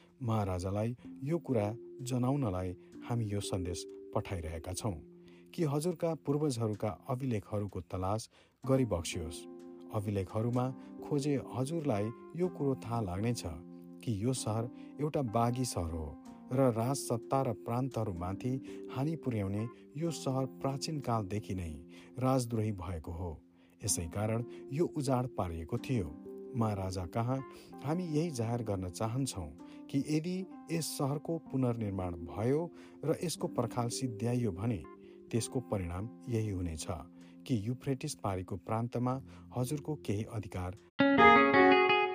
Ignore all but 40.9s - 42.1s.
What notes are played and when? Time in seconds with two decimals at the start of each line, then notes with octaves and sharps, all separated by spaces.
41.00 C#4
41.18 A#3 G#4
41.36 C#4
41.54 C#4 F#4
41.72 G#4
41.89 G#4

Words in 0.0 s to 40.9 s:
महाराजालाई यो कुरा जनाउनलाई हामी यो सन्देश पठाइरहेका छौँ कि हजुरका पूर्वजहरूका अभिलेखहरूको तलास गरिबक्सियोस्। अभिलेखहरूमा खोजे हजुरलाई यो कुरो थाहा लाग्नेछ कि यो सहर एउटा बागी सहर हो। र राजसत्ता र प्रान्तहरूमाथि हानि पुर्याउने यो सहर प्राचीन कालदेखि नै राजद्रोही भएको हो। यसै कारण यो उजाड पारिएको थियो। महाराजा कहाँ? हामी यही जाहेर गर्न चाहन्छौँ कि यदि यस सहरको पुनर्निर्माण भयो र यसको पर्खाल सिद्ध्याइयो भने त्यसको परिणाम यही हुनेछ कि युफ्रेटिस पारीको प्रान्तमा हजुरको केही अधिकार